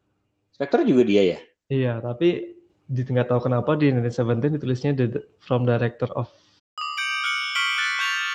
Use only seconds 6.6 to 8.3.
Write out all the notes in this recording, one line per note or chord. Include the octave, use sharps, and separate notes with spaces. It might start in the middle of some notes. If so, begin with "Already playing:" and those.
D6 D#6
G6 C#7 D7 F#7
F6 F#6 C#7 F#7
C#6 F6 B6 D7 F#7 G7
F6 F#6 A6
C#6 G6 F7